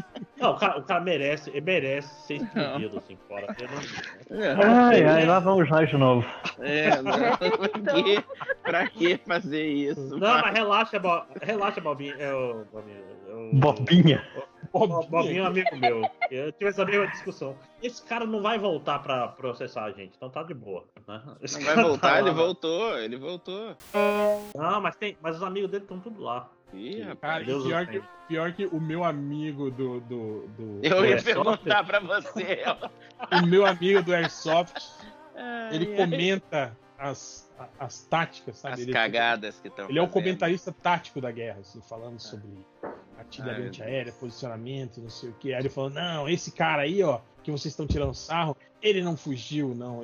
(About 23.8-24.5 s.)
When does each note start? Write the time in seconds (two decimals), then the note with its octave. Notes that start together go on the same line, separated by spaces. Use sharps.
23.94 G#3 D5
24.16 D#5